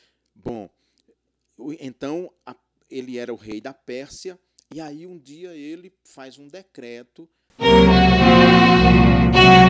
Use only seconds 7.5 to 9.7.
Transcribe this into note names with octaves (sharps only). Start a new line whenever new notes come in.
C#2 C3 F#3 A#3 A#4
F#4
A#2 F3 C4
C2 A#2 F3
C#2 C3 F#3 F#4